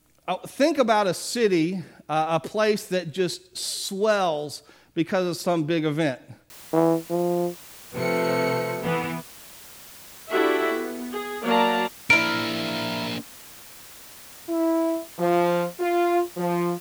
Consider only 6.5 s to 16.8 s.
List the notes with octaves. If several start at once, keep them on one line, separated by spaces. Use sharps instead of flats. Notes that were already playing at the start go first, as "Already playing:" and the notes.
E3
F3
C3 F3 A3 B4 C#7
E3 B3
D4 E4 F#4 G4 A4 E5
B3
G#4
F#3 A#3 D5 F5 A5 A#5
A#3 D4 E4 A#4 D7
E4
F3
F4
F3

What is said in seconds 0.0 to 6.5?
uh, think about a city, uh, a place that just swells because of some big event.